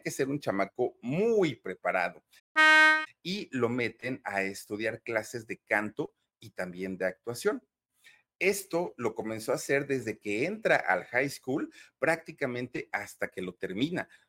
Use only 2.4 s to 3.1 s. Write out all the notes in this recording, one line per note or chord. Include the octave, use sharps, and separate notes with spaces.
D#4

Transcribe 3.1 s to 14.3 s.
y lo meten a estudiar clases de canto y también de actuación. Esto lo comenzó a hacer desde que entra al high school prácticamente hasta que lo termina